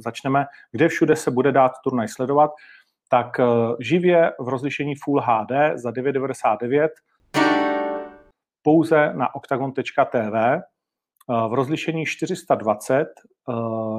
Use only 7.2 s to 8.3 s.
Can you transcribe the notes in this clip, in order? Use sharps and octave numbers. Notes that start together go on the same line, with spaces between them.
G3 A3 D4 D#4 F#4